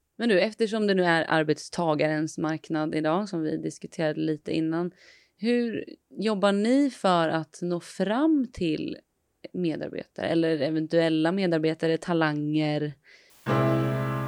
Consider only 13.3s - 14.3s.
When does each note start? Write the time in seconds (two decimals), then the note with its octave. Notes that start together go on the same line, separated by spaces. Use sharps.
13.46 C2 A#2 G#3 C4 E4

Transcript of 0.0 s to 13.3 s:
Men du, eftersom det nu är arbetstagarens marknad idag, som vi diskuterade lite innan, hur jobbar ni för att nå fram till medarbetare eller eventuella medarbetare, talanger